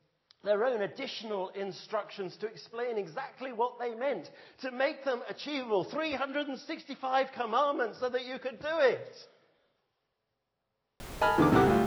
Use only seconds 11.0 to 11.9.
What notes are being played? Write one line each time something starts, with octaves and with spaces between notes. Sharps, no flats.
D#5 G#5 A5 B5 F6
E2 D3 D#3 D6
B1 C3 A3 E4 F#5 D6
D2 G3 F4